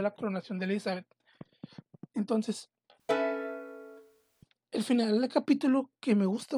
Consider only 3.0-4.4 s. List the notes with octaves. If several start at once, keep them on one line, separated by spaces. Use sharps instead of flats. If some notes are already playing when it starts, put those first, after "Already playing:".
C#4 A4 B4 E5